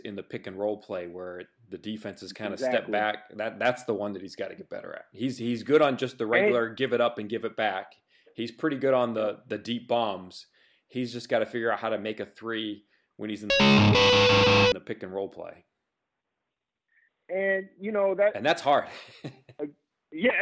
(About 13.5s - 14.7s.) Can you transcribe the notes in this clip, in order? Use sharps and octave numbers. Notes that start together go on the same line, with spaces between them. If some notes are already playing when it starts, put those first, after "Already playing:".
Already playing: C#5
G#3
G#2
G#2 B4
G#2
G#2
G#2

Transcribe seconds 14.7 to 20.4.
the pick and roll play. And you know that and that's hard. yeah,